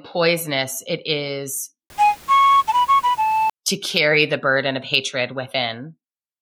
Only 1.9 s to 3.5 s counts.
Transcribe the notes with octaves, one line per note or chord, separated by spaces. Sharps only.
G#5
C#6
A5
B5
C#6
B5
A5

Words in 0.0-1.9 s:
poisonous it is